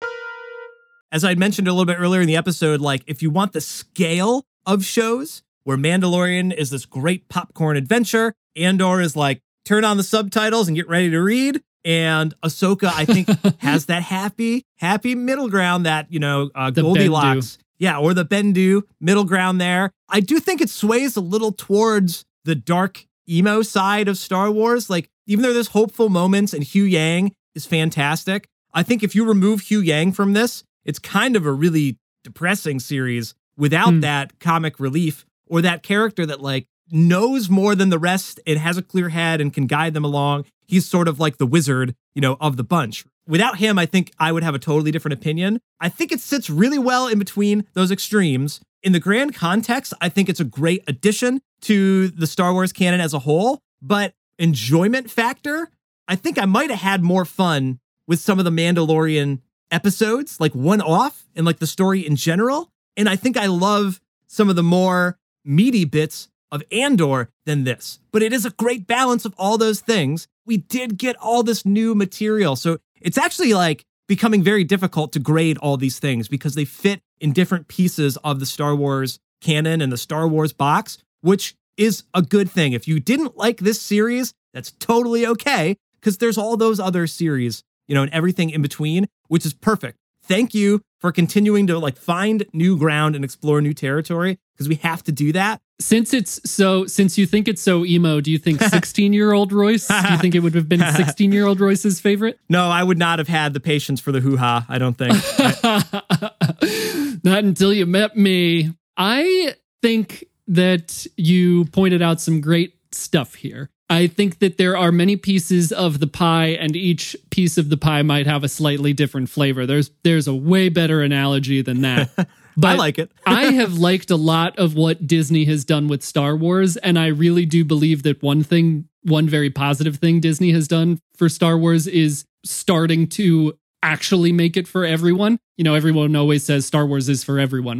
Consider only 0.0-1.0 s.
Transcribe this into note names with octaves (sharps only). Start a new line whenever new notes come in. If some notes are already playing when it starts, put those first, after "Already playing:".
A#4 B4 F6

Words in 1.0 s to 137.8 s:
As I mentioned a little bit earlier in the episode, like if you want the scale of shows where Mandalorian is this great popcorn adventure, Andor is like turn on the subtitles and get ready to read. And Ahsoka, I think, has that happy, happy middle ground that, you know, uh, Goldilocks. Yeah, or the Bendu middle ground there. I do think it sways a little towards the dark emo side of Star Wars. Like, even though there's hopeful moments and Huyang is fantastic, I think if you remove Huyang from this, it's kind of a really depressing series without Hmm. that comic relief or that character that like knows more than the rest and has a clear head and can guide them along. He's sort of like the wizard, you know, of the bunch. Without him, I think I would have a totally different opinion. I think it sits really well in between those extremes. In the grand context, I think it's a great addition to the Star Wars canon as a whole, but enjoyment factor, I think I might have had more fun with some of the Mandalorian episodes, like one off and like the story in general. And I think I love some of the more meaty bits of Andor than this. But it is a great balance of all those things. We did get all this new material. So it's actually like becoming very difficult to grade all these things because they fit in different pieces of the Star Wars canon and the Star Wars box, which is a good thing. If you didn't like this series, that's totally okay because there's all those other series, you know, and everything in between, which is perfect. Thank you for continuing to like find new ground and explore new territory because we have to do that. Since it's so, since you think it's so emo, do you think 16 year old Royce, do you think it would have been 16 year old Royce's favorite? No, I would not have had the patience for the hoo ha, I don't think. Not until you met me. I think that you pointed out some great stuff here. I think that there are many pieces of the pie, and each piece of the pie might have a slightly different flavor. There's there's a way better analogy than that. But I like it. I have liked a lot of what Disney has done with Star Wars, and I really do believe that one thing, one very positive thing Disney has done for Star Wars is starting to actually make it for everyone. You know, everyone always says Star Wars is for everyone.